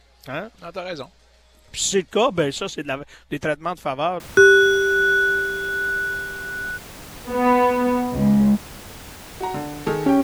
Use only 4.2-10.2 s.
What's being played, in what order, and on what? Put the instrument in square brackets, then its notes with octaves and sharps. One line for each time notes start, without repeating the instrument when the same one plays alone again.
[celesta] G4 [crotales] F#6
[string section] B3
C#2
[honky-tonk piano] F#4 A#5
D3
D#3 G#4 A4
[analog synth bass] C#4 [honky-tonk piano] G4 G5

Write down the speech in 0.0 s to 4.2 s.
Hein? Non, t'as raison. Puis si c'est le cas, ben ça, c'est de la- des traitements de faveur.